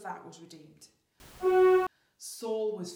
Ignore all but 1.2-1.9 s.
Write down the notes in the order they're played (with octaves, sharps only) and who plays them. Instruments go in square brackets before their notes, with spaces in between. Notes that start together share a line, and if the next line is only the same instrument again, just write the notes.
[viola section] F#4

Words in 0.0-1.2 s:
that was redeemed.